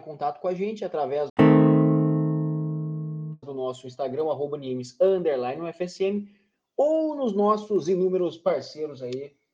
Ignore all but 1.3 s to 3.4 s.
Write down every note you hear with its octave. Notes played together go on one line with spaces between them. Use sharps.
D#3 A3 C4